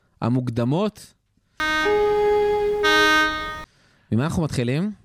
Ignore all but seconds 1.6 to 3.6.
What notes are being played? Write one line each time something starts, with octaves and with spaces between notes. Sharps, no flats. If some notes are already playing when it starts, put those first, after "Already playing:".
Already playing: D#4
G#4
D#4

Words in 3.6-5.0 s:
ממה אנחנו מתחילים?